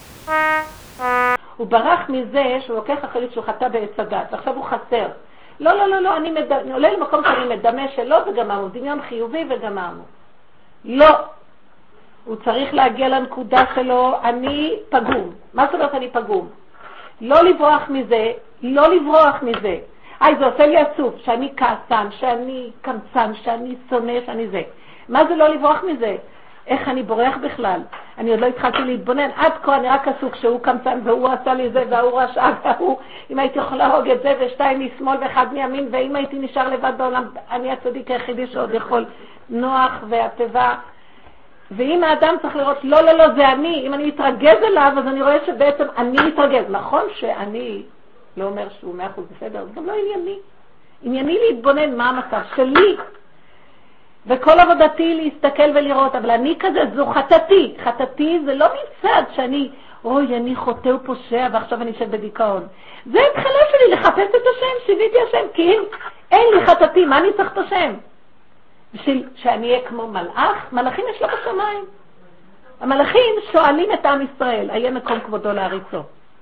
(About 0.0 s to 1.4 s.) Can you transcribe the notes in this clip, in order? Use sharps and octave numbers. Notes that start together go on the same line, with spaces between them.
D#4
B3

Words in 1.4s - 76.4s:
הוא ברח מזה שהוא לוקח אחריות שהוא חטא בעץ הדת, ועכשיו הוא חסר. לא, לא, לא, לא, אני מד... עולה למקום שאני מדמה שלא וגמרנו, דמיון חיובי וגמרנו. לא. הוא צריך להגיע לנקודה שלו, אני פגום. מה זאת אומרת אני פגום? לא לברוח מזה, לא לברוח מזה. היי, זה עושה לי עצוב, שאני כעסן, שאני קמצן, שאני שונא, שאני זה. מה זה לא לברוח מזה? איך אני בורח בכלל? אני עוד לא התחלתי להתבונן. עד כה אני רק עסוק שהוא קמצן והוא עשה לי זה והוא רשע והוא, אם הייתי יכולה להרוג את זה ושתיים משמאל ואחד מימין, ואם הייתי נשאר לבד בעולם, אני הצדיק היחידי שעוד יכול. נוח והתיבה. ואם האדם צריך לראות, לא, לא, לא, זה אני, אם אני אתרגז אליו, אז אני רואה שבעצם אני אתרגז. נכון שאני לא אומר שהוא מאה אחוז בסדר, זה גם לא ענייני. ענייני להתבונן מה המצב שלי. וכל עבודתי להסתכל ולראות, אבל אני כזה, זו חטאתי. חטאתי זה לא מצד שאני, אוי, אני חוטא ופושע ועכשיו אני אשב בדיכאון. זה התחלה שלי, לחפש את השם, שיוויתי השם, כי אם אין לי חטאתי, מה אני צריך את השם? בשביל שאני אהיה כמו מלאך? מלאכים יש לו בשמיים. המלאכים שואלים את עם ישראל, איה מקום כבודו להריצו.